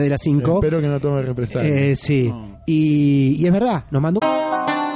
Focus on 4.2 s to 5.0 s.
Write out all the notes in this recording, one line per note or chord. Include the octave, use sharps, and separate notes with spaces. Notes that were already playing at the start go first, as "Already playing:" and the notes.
C3 C4 D#4
F#3 F#4
D4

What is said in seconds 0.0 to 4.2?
de las cinco. Espero que no tome represalias. Eh, sí, y, y es verdad, nos mandó